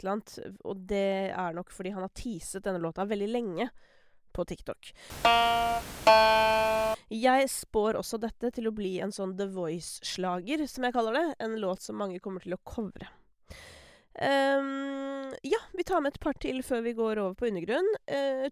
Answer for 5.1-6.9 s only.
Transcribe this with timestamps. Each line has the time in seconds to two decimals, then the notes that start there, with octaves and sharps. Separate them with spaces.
5.25 A#3
6.07 A3